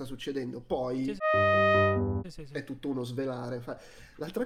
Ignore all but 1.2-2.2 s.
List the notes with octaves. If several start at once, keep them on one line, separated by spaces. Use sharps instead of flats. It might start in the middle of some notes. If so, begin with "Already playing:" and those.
Already playing: D#5
G2
G3
G2
E2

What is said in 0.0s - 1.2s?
sta succedendo. Poi